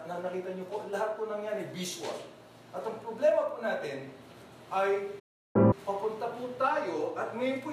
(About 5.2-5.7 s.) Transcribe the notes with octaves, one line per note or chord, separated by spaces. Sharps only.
A2 E3 G3 C4